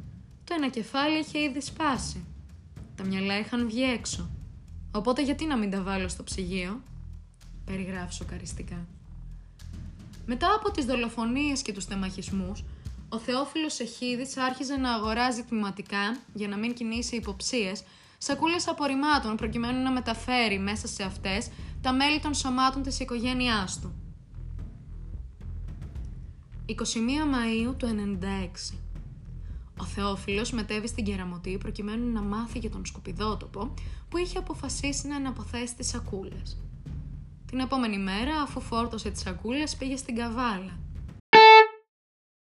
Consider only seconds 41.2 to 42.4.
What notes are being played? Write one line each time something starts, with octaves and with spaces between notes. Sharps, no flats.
A4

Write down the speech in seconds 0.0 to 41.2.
Το ένα κεφάλι είχε ήδη σπάσει. Τα μυαλά είχαν βγει έξω. Οπότε γιατί να μην τα βάλω στο ψυγείο, περιγράφει σοκαριστικά. Μετά από τις δολοφονίες και τους τεμαχισμούς, ο Θεόφιλος Εχίδης άρχιζε να αγοράζει τμηματικά, για να μην κινήσει υποψίες, σακούλες απορριμμάτων προκειμένου να μεταφέρει μέσα σε αυτές τα μέλη των σωμάτων της οικογένειάς του. 21 Μαΐου του 1996 Ο Θεόφιλος μετέβη στην Κεραμωτή προκειμένου να μάθει για τον σκουπιδότοπο που είχε αποφασίσει να αναποθέσει τις σακούλες. Την επόμενη μέρα, αφού φόρτωσε τις σακούλες, πήγε στην Καβάλα.